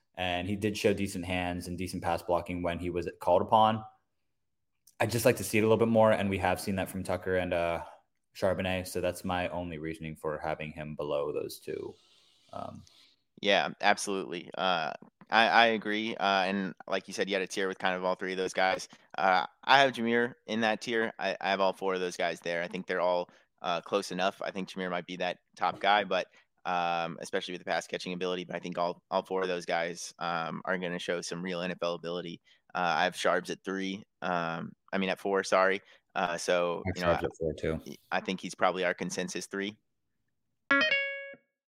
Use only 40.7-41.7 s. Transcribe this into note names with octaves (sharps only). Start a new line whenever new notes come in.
C#4
D#5
C#5